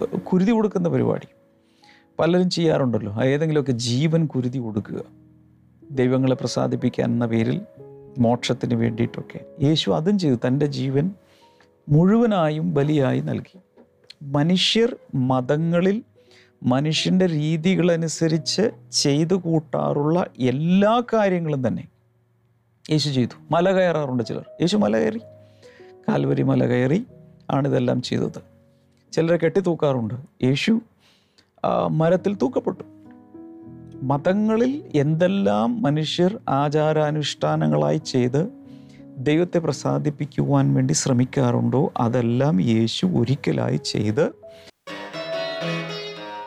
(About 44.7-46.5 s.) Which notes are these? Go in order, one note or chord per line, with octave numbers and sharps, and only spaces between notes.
G2 A#2 C#5
D#2 E5
D3 C#4 F#4
E3 G#3 C#4
G#4
G#2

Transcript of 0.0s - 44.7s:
കുരുതി കൊടുക്കുന്ന പരിപാടി പലരും ചെയ്യാറുണ്ടല്ലോ. ഏതെങ്കിലുമൊക്കെ ജീവൻ കുരുതി കൊടുക്കുക. ദൈവങ്ങളെ പ്രസാദിപ്പിക്കാൻ എന്ന പേരിൽ മോക്ഷത്തിന് വേണ്ടിയിട്ടൊക്കെ. യേശു അതും ചെയ്തു. തന്റെ ജീവൻ മുഴുവനായും ബലിയായി നൽകി. മനുഷ്യർ മതങ്ങളിൽ മനുഷ്യന്റെ രീതികളനുസരിച്ച് ചെയ്തു കൂട്ടാറുള്ള എല്ലാ കാര്യങ്ങളും തന്നെ. യേശു ചെയ്തു. മല കയറാറുണ്ട് ചിലർ. യേശു മല കയറി. കാൽവരി മല കയറി ആണിതെല്ലാം ചെയ്തത്. ചിലരെ കെട്ടിത്തൂക്കാറുണ്ട്. യേശു മരത്തിൽ തൂക്കപ്പെട്ടു. മതങ്ങളിൽ എന്തെല്ലാം മനുഷ്യർ ആചാരാനുഷ്ഠാനങ്ങളായി ചെയ്ത് ദൈവത്തെ പ്രസാദിപ്പിക്കുവാൻ വേണ്ടി ശ്രമിക്കാറുണ്ടോ അതെല്ലാം യേശു ഒരിക്കലായി ചെയ്ത്